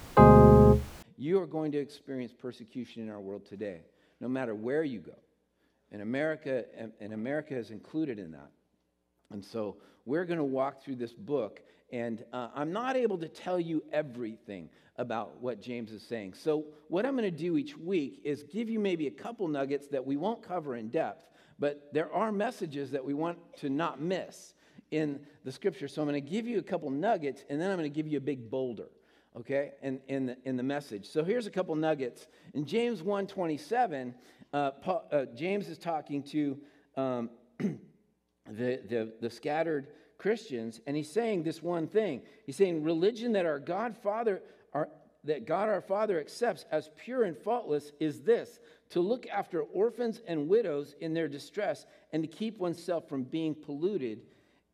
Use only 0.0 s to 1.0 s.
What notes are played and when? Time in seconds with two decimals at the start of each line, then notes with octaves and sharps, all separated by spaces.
0.17 D2 B2 G#3 G#4 C5